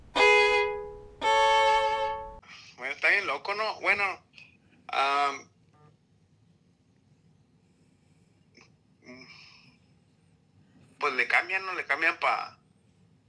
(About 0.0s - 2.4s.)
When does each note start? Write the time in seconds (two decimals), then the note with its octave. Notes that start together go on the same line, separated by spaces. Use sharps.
0.15 G#4 B4
1.24 A4 C#5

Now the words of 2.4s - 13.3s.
Bueno, está bien loco, ¿no? Bueno. Pues le cambian, ¿no? Le cambian para.